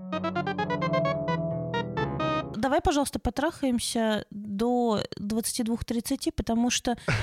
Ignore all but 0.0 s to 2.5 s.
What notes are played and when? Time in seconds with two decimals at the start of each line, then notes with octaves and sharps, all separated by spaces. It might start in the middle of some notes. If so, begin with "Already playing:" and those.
Already playing: F#3
0.12 G1 D#4
0.24 E4
0.35 D3 F4
0.47 G4
0.58 E1 G#4
0.70 B4
0.82 E3 C5
0.93 C5
1.05 E1 C#5
1.27 E3 B4
1.51 B2
1.74 G3 A#4
1.97 C#2 A4
2.20 C#2 D#4